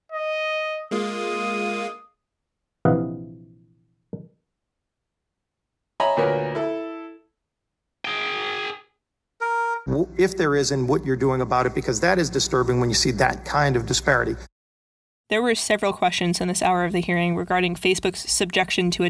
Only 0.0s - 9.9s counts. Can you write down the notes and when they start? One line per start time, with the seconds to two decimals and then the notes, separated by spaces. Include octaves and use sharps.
0.12 D#5
0.91 G#3 A#3 F4 D#6
2.85 A#1 C3 E3 D#5 F5 F#5
6.00 C#5 D#5 E5 G#5 A#5 B5
6.17 D2 A#2 A#4 B4 C#5
6.55 E4 A4
8.05 G#4 G5
9.41 A#4